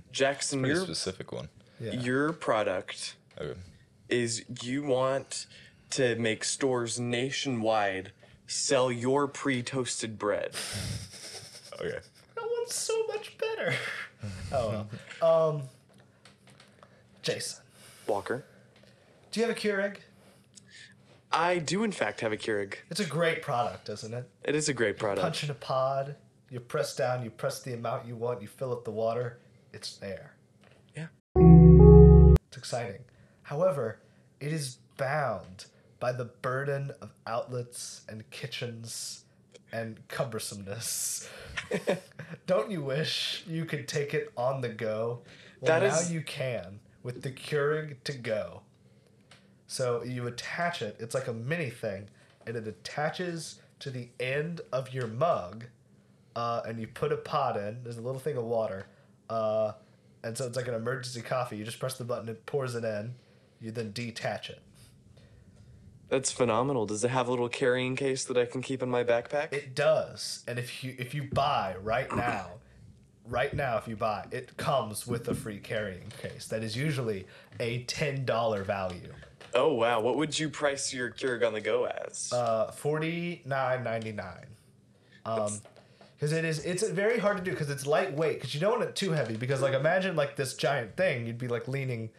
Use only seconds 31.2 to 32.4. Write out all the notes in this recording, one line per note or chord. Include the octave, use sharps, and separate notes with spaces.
C#2 C#3 E3 F#4
G#4